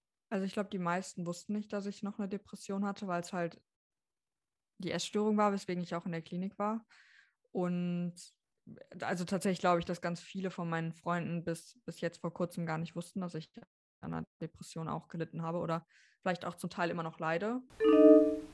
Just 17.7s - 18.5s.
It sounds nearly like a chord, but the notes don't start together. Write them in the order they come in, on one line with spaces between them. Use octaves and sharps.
A4 D#4 D4 D#5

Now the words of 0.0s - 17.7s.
Also ich glaube, die meisten wussten nicht, dass ich noch eine Depression hatte, weil es halt die Essstörung war, weswegen ich auch in der Klinik war. Und also tatsächlich glaube ich, dass ganz viele von meinen Freunden bis, bis jetzt vor kurzem gar nicht wussten, dass ich an einer Depression auch gelitten habe oder vielleicht auch zum Teil immer noch leide.